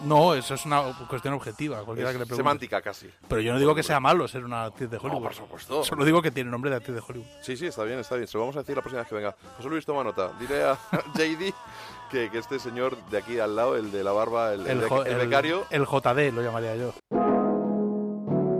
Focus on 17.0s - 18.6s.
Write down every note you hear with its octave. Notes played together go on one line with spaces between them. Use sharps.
G#3 A#3 B3 E4 F4 G#4
E3 G#3 B3 C4 D#4 E4
G#3
D3 E3 F#3 B3 E4